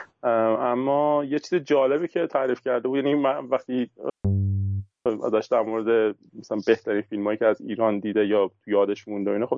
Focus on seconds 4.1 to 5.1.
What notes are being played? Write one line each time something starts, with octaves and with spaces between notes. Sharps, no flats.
G2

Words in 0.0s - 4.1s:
اما یه چیز جالبی که تعریف کرده بود یعنی من وقتی